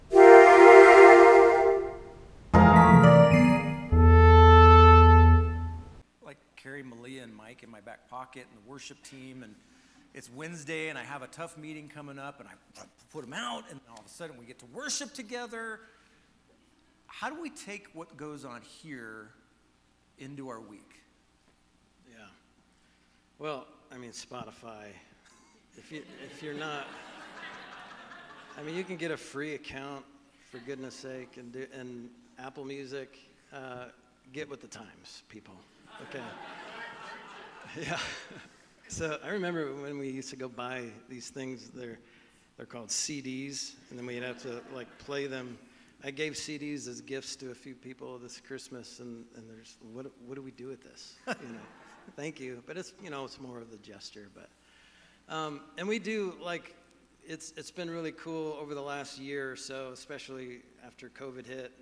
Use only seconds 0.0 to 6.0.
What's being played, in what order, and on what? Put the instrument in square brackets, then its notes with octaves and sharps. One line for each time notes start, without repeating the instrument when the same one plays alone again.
[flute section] F4 G4 A#4 E5
[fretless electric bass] F2 [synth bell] E3 F3 G#3 [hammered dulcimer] G#4 A#4 F5
[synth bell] A3 B6
[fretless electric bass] C3 E3
[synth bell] D5
[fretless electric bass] D#3 F#3 B3 [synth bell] C7 D#7
[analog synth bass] E2 [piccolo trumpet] A4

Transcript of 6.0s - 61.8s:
like carry Malia and Mike in my back pocket and the worship team and it's Wednesday and I have a tough meeting coming up and I put them out and all of a sudden we get to worship together. How do we take what goes on here into our week? Yeah. Well, I mean Spotify. If you if you're not I mean you can get a free account for goodness sake and do, and Apple Music uh, get with the times, people. Okay. Yeah. So I remember when we used to go buy these things, they're, they're called CDs, and then we'd have to like play them. I gave CDs as gifts to a few people this Christmas, and, and there's, what, what do we do with this? You know, thank you. But it's, you know, it's more of the gesture. But, um, and we do like, it's, it's been really cool over the last year or so, especially after COVID hit,